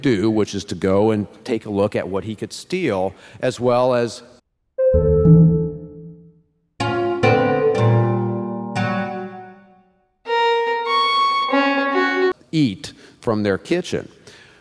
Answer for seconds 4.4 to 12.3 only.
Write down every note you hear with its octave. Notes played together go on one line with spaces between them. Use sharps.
C5
D#2 A4
E3 D4
C#4 F4
D3 B3 C4
A#2 G3
F#3 G3
A#4
C#6
C#4
F#4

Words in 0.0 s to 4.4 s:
do, which is to go and take a look at what he could steal, as well as